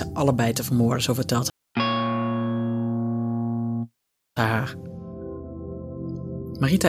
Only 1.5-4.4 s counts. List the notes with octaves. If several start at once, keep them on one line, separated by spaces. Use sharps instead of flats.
A#2 C#5